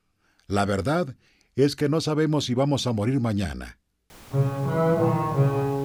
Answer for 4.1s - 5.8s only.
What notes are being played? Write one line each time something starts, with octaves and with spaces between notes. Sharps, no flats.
C#3
E3
D#3
C#3